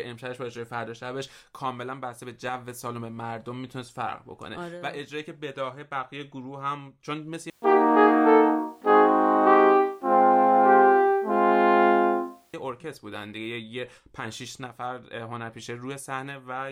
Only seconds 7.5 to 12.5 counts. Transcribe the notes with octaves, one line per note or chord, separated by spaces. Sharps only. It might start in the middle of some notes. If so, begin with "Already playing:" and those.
A#3 D#4 F#4 G4
G#4
A4
G#3 C4 D#4 F#4 G#4
G4
G#3 C4 F4
G4
G#3 C4 F4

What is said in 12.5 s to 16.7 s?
یه ارکستر بودن دیگه یه 5 6 نفر هنرپیشه روی صحنه و